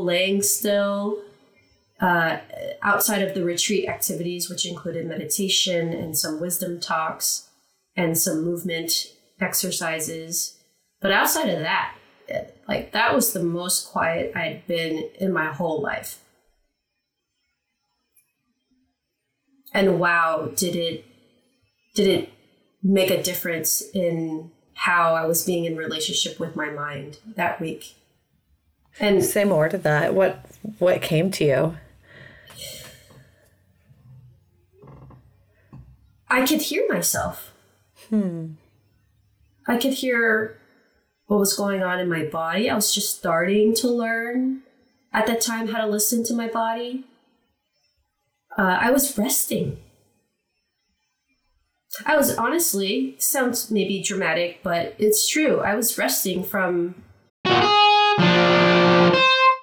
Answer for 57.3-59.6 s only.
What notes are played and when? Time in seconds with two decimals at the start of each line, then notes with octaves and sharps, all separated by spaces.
57.46 A#2 F#4
57.61 G#4
58.19 F3 D4
59.13 C5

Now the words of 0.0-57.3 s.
laying still. Uh, outside of the retreat activities, which included meditation and some wisdom talks and some movement exercises. But outside of that, it, like that was the most quiet I'd been in my whole life. And wow, did it did it make a difference in how I was being in relationship with my mind that week. And say more to that. What what came to you? I could hear myself. Hmm. I could hear what was going on in my body. I was just starting to learn at that time how to listen to my body. Uh, I was resting. I was honestly, sounds maybe dramatic, but it's true. I was resting from